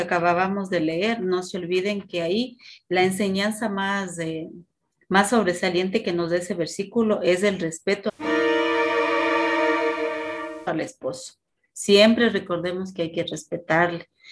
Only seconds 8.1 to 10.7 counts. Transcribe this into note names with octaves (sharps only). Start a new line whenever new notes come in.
D#4 E4 A#4 D5 D#5